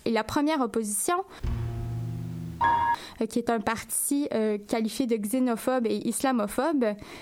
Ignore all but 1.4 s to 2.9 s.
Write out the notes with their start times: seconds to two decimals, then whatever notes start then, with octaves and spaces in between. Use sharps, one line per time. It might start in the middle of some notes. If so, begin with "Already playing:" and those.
1.44 E2 A#2
2.61 A#5 C6 G#6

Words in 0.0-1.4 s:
Et la première opposition,